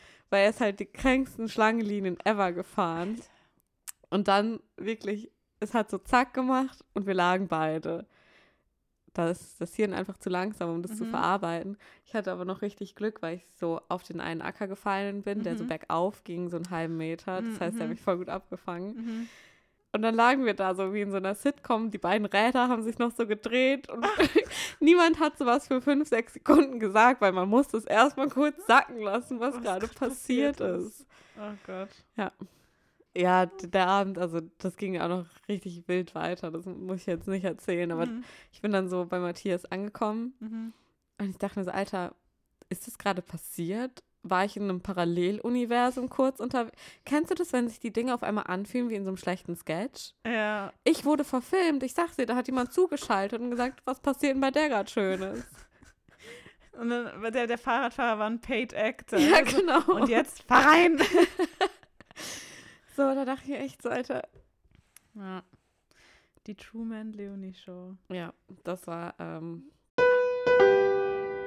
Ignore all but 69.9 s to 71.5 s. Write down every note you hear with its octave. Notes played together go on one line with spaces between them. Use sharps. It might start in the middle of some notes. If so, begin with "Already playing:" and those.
B4
B4
G4